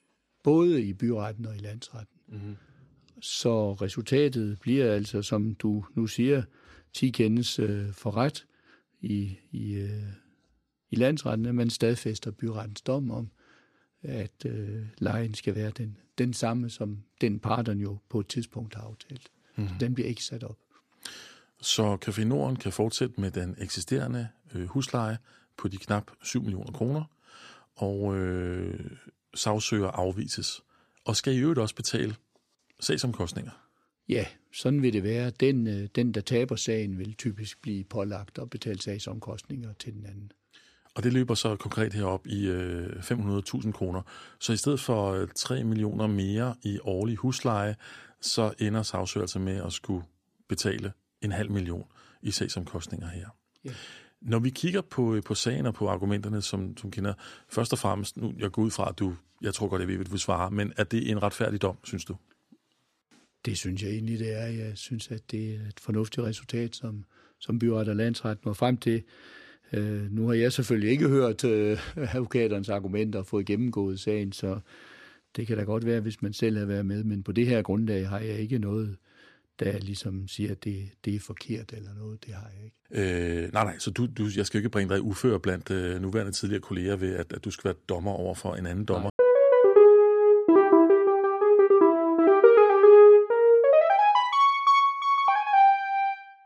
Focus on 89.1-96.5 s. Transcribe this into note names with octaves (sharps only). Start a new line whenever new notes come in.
B4
C#5
B4
G4
G#4
E4
G4
E4
G4
G4
G4
G#4
G4
G4
E4
E4
G4
A#4
G#4
G4
G#4
A#4
C#5
D#5
E5
G5
G#5
B5
C#6
C#6
C#6
C#6
G5
G#5
G#5
G5